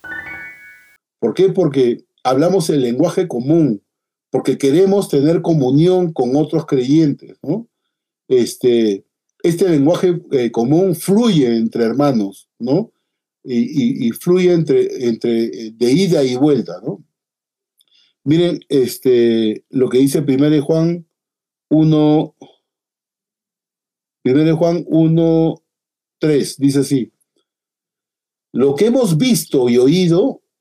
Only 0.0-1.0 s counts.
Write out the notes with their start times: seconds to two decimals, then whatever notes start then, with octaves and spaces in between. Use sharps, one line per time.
0.04 F#6
0.11 A6
0.19 B6
0.26 C#7
0.34 G#6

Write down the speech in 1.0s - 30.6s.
¿Por qué? Porque hablamos el lenguaje común, porque queremos tener comunión con otros creyentes, ¿no? Este, este lenguaje eh, común fluye entre hermanos, ¿no? Y, fluye entre, entre eh, de ida y vuelta, ¿no? Miren este, lo que dice 1 Juan 1, 1 Juan 1, 3, dice así, lo que hemos visto y oído,